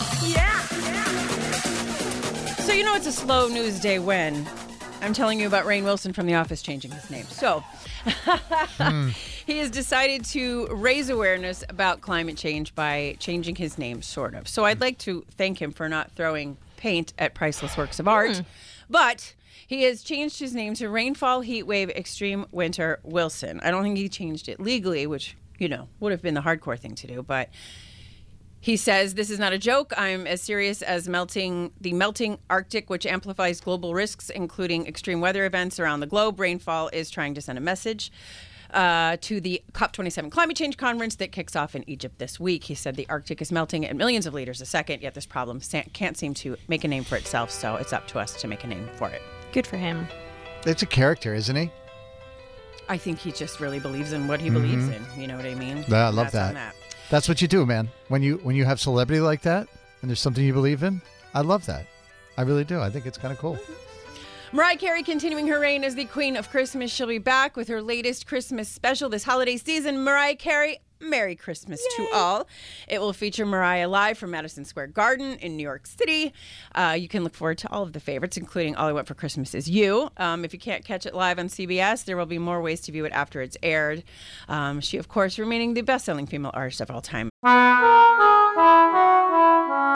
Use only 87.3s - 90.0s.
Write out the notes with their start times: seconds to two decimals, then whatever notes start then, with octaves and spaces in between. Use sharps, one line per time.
87.45 B3
87.82 A#4
88.19 G#4
88.57 E4
88.94 F#4
89.31 E4
89.68 C#4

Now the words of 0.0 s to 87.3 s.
Yeah. So, you know, it's a slow news day when I'm telling you about Rainn Wilson from The Office changing his name. So, hmm. he has decided to raise awareness about climate change by changing his name, sort of. So, I'd hmm. like to thank him for not throwing paint at priceless works of art. Hmm. But he has changed his name to Rainfall Heat Wave Extreme Winter Wilson. I don't think he changed it legally, which, you know, would have been the hardcore thing to do, but he says, This is not a joke. I'm as serious as melting the melting Arctic, which amplifies global risks, including extreme weather events around the globe. Rainfall is trying to send a message. Uh, to the COP27 climate change conference that kicks off in Egypt this week. He said the Arctic is melting at millions of liters a second, yet this problem sa- can't seem to make a name for itself, so it's up to us to make a name for it. Good for him. It's a character, isn't he? I think he just really believes in what he believes in. You know what I mean? Yeah, I love That's on that. That's what you do, man. When you when you have celebrity like that and there's something you believe in, I love that. I really do. I think it's kind of cool. Mariah Carey continuing her reign as the Queen of Christmas. She'll be back with her latest Christmas special this holiday season. Mariah Carey, Merry Christmas to all. It will feature Mariah live from Madison Square Garden in New York City. Uh, you can look forward to all of the favorites, including All I Want for Christmas Is You. Um, if you can't catch it live on CBS, there will be more ways to view it after it's aired. Um, she, of course, remaining the best selling female artist of all time.